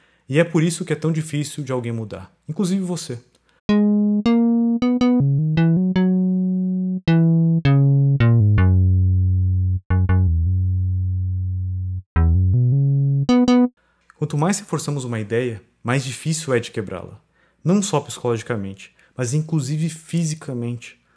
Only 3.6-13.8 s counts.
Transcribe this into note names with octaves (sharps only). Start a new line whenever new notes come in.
G#3
A#3
B3
B3
C#3
D#3
E3
F#3
F#3
E3
C#3
A#2
G#2
F#2
F#2
F#2
E2
F#2
E2
F#2
B2
C#3
B3
B3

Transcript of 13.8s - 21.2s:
Quanto mais reforçamos uma ideia, mais difícil é de quebrá-la. Não só psicologicamente, mas inclusive fisicamente,